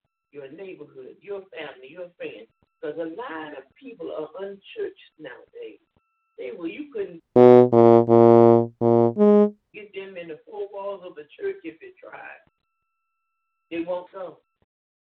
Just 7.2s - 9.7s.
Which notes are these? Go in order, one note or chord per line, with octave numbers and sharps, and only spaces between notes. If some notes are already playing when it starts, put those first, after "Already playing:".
B2
A#2
A#2
A#2
G#3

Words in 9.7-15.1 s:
get them in the four walls of a church if you tried. They won't come.